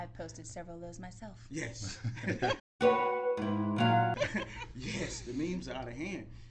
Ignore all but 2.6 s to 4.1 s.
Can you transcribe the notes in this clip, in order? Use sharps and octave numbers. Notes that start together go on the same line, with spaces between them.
F#4 B4 C#5
G#2 E4
A#2 F#3 F5